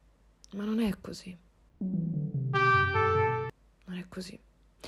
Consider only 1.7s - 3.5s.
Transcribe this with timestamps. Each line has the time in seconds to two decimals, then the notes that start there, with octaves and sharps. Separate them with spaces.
1.81 F#3
1.94 E3
2.14 D3
2.34 C3
2.54 B2 G4
2.74 F#2
2.94 G2 A4
3.15 B2